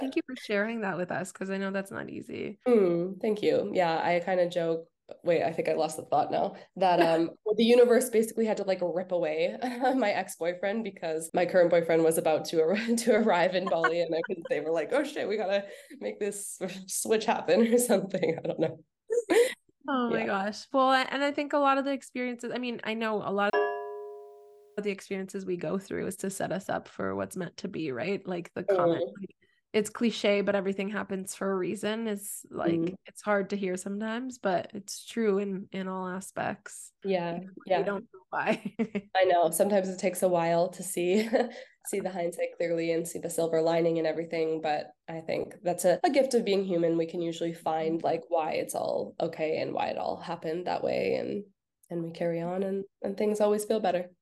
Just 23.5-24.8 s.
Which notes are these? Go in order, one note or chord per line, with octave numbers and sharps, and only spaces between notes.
G#4 D5 F5 B5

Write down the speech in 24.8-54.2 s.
of the experiences we go through is to set us up for what's meant to be, right? Like the comment, mm. like, it's cliche, but everything happens for a reason. It's like mm. it's hard to hear sometimes, but it's true in in all aspects. Yeah, yeah. You don't know why. I know. Sometimes it takes a while to see see the hindsight clearly and see the silver lining and everything. But I think that's a, a gift of being human. We can usually find like why it's all okay and why it all happened that way, and and we carry on, and and things always feel better.